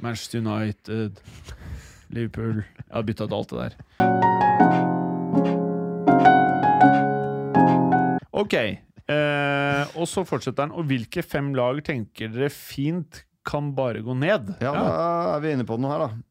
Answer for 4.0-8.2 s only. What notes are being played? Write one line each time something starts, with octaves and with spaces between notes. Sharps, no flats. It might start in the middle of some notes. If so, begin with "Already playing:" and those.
Already playing: A#2 F#3 C#4 F#5
A#5
G#5
C3 F3 C4 D#4 F#5
F3 G#3 C#4
C#3 F#3 C4 D#4 F5
F#5
G#5
C#3 G#3 C#4 F#5
C3 F3 C4 D#4 G#5
F#5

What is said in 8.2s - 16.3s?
Ok, eh, og så fortsetter han. Og hvilke fem lag tenker dere fint kan bare gå ned? Ja, da er vi inne på noe her, da.